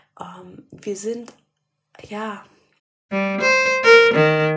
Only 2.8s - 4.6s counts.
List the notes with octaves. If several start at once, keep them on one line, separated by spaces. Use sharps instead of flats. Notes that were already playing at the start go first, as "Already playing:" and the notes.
G3
C5
A#4
D#3